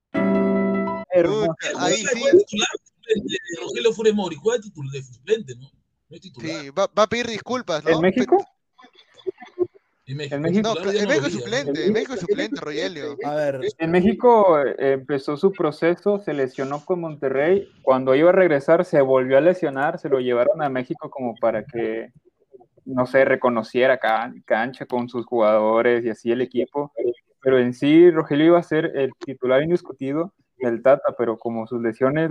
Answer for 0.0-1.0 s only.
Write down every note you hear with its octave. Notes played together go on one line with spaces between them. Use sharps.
B2 G3 C#4 E4 E5
E5
E5
E5
B5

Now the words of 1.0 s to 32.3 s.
hermoso. Ahí sí, titular, Rogelio Funes Mori, juega de titul- de suplente, ¿no? No es titular. sí, va, va a pedir disculpas, ¿no? ¿En México? En México, en México- No, titular ya en no México lo es veía, suplente, en México es suplente, Rogelio. a ver, En México eh, empezó su proceso, se lesionó con Monterrey. Cuando iba a regresar, se volvió a lesionar, se lo llevaron a México como para que, no sé, reconociera can- cancha con sus jugadores y así el equipo. Pero en sí, Rogelio iba a ser el titular indiscutido del Tata, pero como sus lesiones